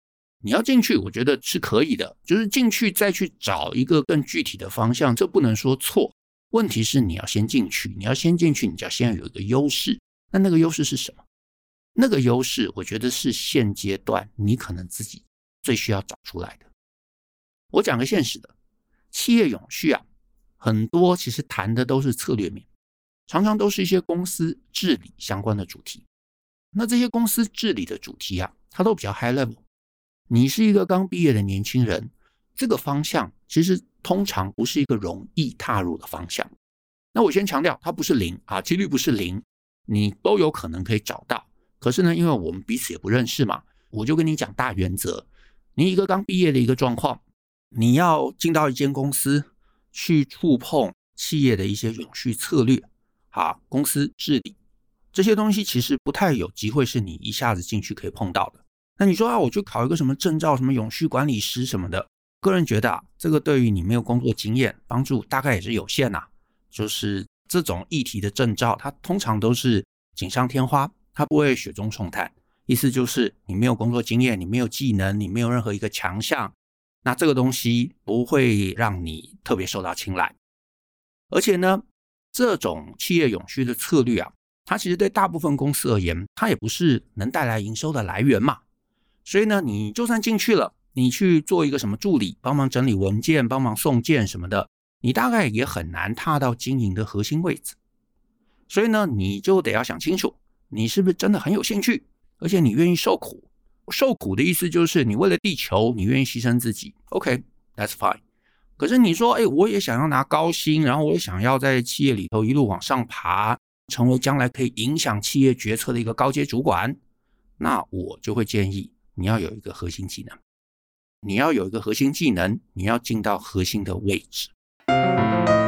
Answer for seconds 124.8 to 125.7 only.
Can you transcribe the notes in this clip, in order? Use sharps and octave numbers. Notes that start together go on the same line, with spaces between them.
C3 F5
F#3
A2
F3
A2 D#5